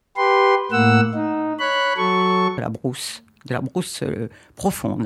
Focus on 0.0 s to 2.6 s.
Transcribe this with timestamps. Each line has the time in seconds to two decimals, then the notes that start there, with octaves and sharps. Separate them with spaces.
0.17 G4 B4 C6
0.72 A2 A#3 F#5 E6
1.14 D#4
1.60 C#5 B5 F#6
1.97 F#3 A4 C#6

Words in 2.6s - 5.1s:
la brousse, de la brousse profonde,